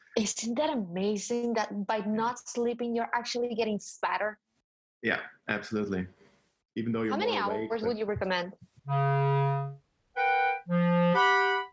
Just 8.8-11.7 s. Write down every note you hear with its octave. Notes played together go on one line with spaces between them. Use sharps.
C#3
A#4 B4 F#5 G5
F3
G4 F#5 B5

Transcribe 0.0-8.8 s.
Isn't that amazing that by not sleeping, you're actually getting fatter? yeah absolutely even though you're How many awake, hours but- would you recommend?